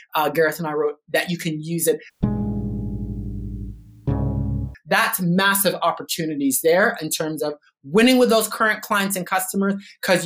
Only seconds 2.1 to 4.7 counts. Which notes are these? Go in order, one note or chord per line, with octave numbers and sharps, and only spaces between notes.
A1 G2 B2 G#3
C2 G#2 C#3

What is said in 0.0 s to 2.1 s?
uh, Gareth and I wrote, that you can use it.